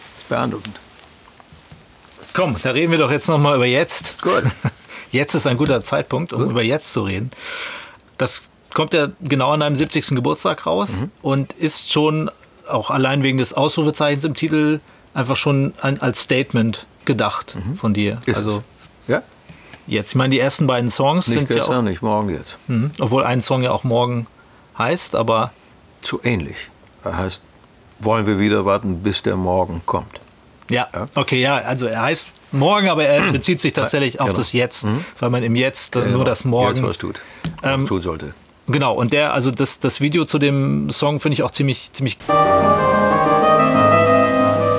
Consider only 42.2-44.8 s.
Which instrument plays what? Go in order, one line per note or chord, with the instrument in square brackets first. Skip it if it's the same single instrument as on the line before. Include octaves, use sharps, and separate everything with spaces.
[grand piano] D#3 [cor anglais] D5
[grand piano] F#2 [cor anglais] D5
[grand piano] G#3 [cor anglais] D5
[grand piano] G1 [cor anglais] C5
[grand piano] G#3 [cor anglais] C5
[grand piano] D#3 [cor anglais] C#5
[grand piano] D#3 [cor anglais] D5
[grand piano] A3 [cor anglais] D#5
[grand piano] C4 [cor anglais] E5
[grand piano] G#2 [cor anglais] D#5
[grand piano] E3 [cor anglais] E5
[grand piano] C4 [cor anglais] D#5
[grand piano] C4
G#2
[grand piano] E3 [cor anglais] D5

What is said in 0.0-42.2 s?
Ist beeindruckend. Komm, da reden wir doch jetzt noch mal über jetzt. Gut. Jetzt ist ein guter Zeitpunkt, um Gut. über jetzt zu reden. Das kommt ja genau an deinem 70. Geburtstag raus mhm. und ist schon auch allein wegen des Ausrufezeichens im Titel einfach schon ein, als Statement gedacht mhm. von dir. Ist also ja. Jetzt, ich meine, die ersten beiden Songs nicht sind gestern, ja auch, nicht morgen jetzt. Mh, obwohl ein Song ja auch morgen heißt, aber zu ähnlich. Er heißt, wollen wir wieder warten, bis der Morgen kommt. Ja, ja. okay, ja, also er heißt morgen, aber er bezieht sich tatsächlich ja, auf genau. das Jetzt, mhm. weil man im Jetzt genau. nur das Morgen Jetzt was tut, ähm, tun sollte. Genau, und der, also das, das Video zu dem Song finde ich auch ziemlich, ziemlich